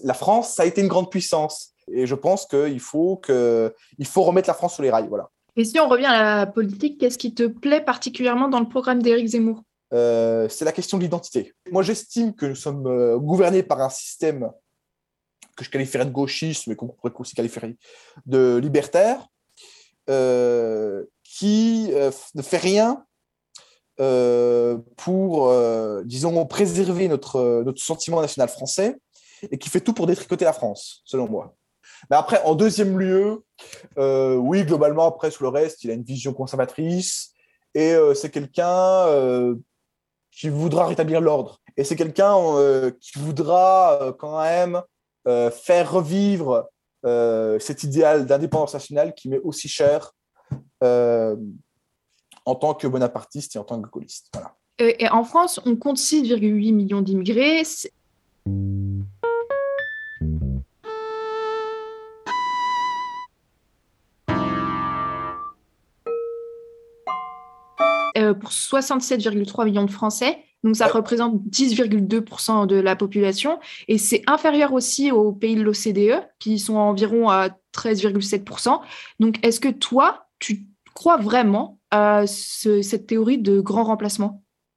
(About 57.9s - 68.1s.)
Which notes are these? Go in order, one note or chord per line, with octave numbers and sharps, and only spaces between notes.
G2
A#4
C#5
A6
D#2
C2
A4
B5
C2 F2 D#4 E4 D6
A#4
F#5 C6 D6
D4 E5 D6 E6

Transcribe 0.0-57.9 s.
La France, ça a été une grande puissance. Et je pense qu'il faut que il faut remettre la France sur les rails. Voilà. Et si on revient à la politique, qu'est-ce qui te plaît particulièrement dans le programme d'Éric Zemmour? Euh, c'est la question de l'identité. Moi, j'estime que nous sommes gouvernés par un système que je qualifierais de gauchiste, mais qu'on pourrait aussi qualifier de libertaire, euh, qui euh, ne fait rien euh, pour, disons, préserver notre, notre sentiment national français et qui fait tout pour détricoter la France, selon moi. Mais après, en deuxième lieu, oui, globalement, après, sur le reste, il a une vision conservatrice et c'est quelqu'un qui voudra rétablir l'ordre. Et c'est quelqu'un qui voudra quand même euh, faire revivre euh, cet idéal d'indépendance nationale qui m'est aussi cher euh, en tant que bonapartiste et en tant que gaulliste. Voilà. Et en France, on compte 6,8 millions d'immigrés